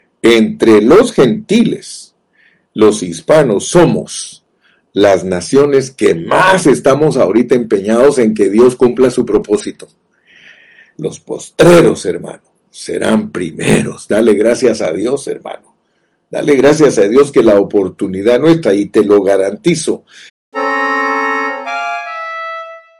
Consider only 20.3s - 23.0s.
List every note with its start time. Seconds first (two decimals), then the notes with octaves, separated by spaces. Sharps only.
20.55 C4 C#4 A4 A#5
21.66 F5 G#5 D6
22.06 E5